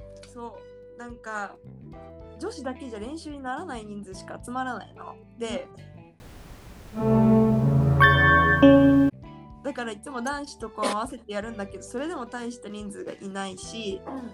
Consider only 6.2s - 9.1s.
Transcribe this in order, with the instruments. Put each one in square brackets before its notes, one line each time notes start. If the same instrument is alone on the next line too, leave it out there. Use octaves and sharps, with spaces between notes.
[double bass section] C2 A3
E2 C#3
[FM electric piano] C#6 G6 A6
C#4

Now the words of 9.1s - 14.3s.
だからいつも男子とこう合わせてやるんだけどそれでも大した人数がいないし